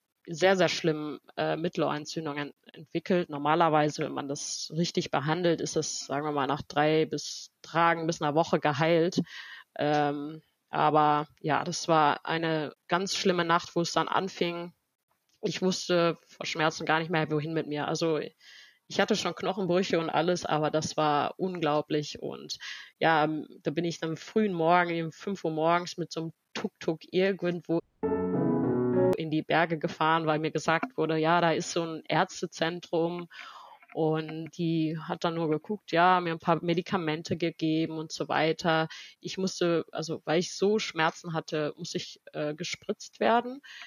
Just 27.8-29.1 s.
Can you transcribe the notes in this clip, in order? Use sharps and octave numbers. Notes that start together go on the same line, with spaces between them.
F#2 A4
C#3 E3 B3
B2
F#3 C#4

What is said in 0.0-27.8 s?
sehr, sehr schlimmen äh, Mittelohrentzündungen entwickelt. Normalerweise, wenn man das richtig behandelt, ist es, sagen wir mal, nach drei bis Tagen bis einer Woche geheilt. Ähm, aber ja, das war eine ganz schlimme Nacht, wo es dann anfing. Ich wusste vor Schmerzen gar nicht mehr, wohin mit mir. Also ich hatte schon Knochenbrüche und alles, aber das war unglaublich. Und ja, da bin ich dann frühen Morgen, um 5 Uhr morgens mit so einem Tuk-Tuk irgendwo